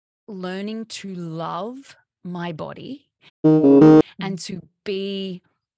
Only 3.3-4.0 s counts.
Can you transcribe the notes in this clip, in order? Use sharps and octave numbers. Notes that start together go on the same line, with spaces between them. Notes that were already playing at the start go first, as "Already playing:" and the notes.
D#3
C#3
D#3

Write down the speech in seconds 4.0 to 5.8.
and to be,